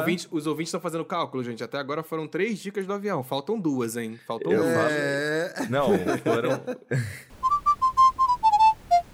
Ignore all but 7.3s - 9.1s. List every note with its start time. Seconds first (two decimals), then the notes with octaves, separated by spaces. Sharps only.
7.43 C6
7.50 D6
7.66 D6
7.82 C6
7.98 C6
8.19 C6
8.28 B5
8.43 A5
8.51 G#5
8.59 A5
8.91 F5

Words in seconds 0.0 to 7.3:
ouvintes os ouvintes estão fazendo cálculo, gente. Até agora foram três dicas do avião. Faltam duas, hein? Faltam Eu duas. É... Não, foram.